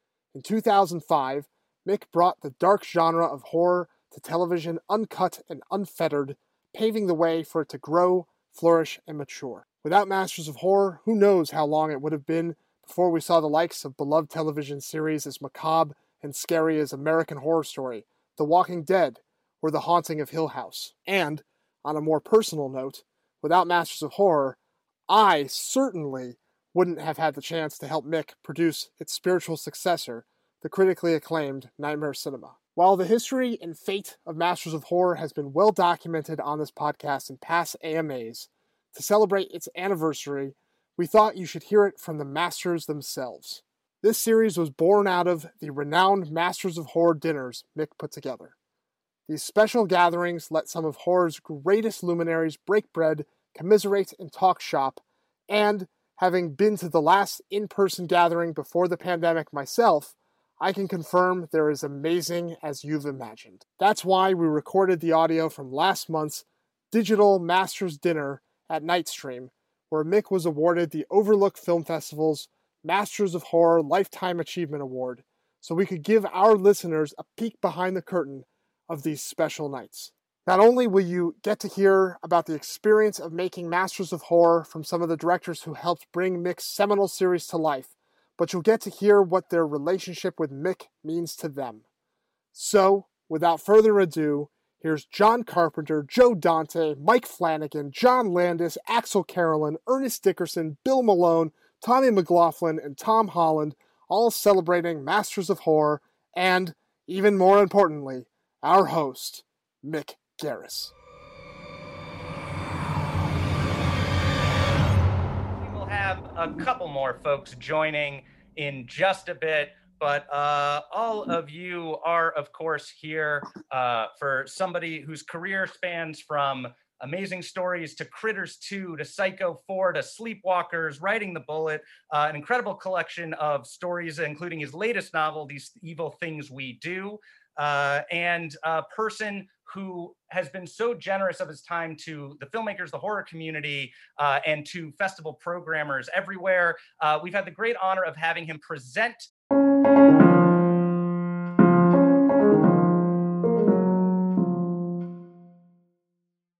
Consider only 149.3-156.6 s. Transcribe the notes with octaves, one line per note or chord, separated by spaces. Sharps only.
C#4
C#4
C#4
D#3
F3
F3
C#4
C#4
G#3
D#3
F3
A#3
G#3
F#3
F3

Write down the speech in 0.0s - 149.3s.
In 2005, Mick brought the dark genre of horror to television uncut and unfettered, paving the way for it to grow, flourish, and mature. Without Masters of Horror, who knows how long it would have been before we saw the likes of beloved television series as macabre and scary as American Horror Story, The Walking Dead, or The Haunting of Hill House. And, on a more personal note, without Masters of Horror, I certainly wouldn't have had the chance to help Mick produce its spiritual successor, the critically acclaimed Nightmare Cinema. While the history and fate of Masters of Horror has been well documented on this podcast in past AMAs, to celebrate its anniversary, we thought you should hear it from the masters themselves. This series was born out of the renowned Masters of Horror dinners Mick put together. These special gatherings let some of horror's greatest luminaries break bread, commiserate, and talk shop, and, having been to the last in person gathering before the pandemic myself, I can confirm they're as amazing as you've imagined. That's why we recorded the audio from last month's digital Masters Dinner at Nightstream, where Mick was awarded the Overlook Film Festival's Masters of Horror Lifetime Achievement Award so we could give our listeners a peek behind the curtain of these special nights. Not only will you get to hear about the experience of making Masters of Horror from some of the directors who helped bring Mick's seminal series to life, but you'll get to hear what their relationship with Mick means to them. So, without further ado, here's John Carpenter, Joe Dante, Mike Flanagan, John Landis, Axelle Carolyn, Ernest Dickerson, Bill Malone, Tommy McLoughlin, and Tom Holland, all celebrating Masters of Horror, and, even more importantly, our host, Mick Garris. We will have a couple more folks joining in just a bit but uh, all of you are, of course, here uh, for somebody whose career spans from amazing stories to Critters 2 to Psycho 4 to Sleepwalkers, Riding the Bullet, uh, an incredible collection of stories, including his latest novel, These Evil Things We Do, uh, and a person who has been so generous of his time to the filmmakers, the horror community, uh, and to festival programmers everywhere. Uh, we've had the great honor of having him present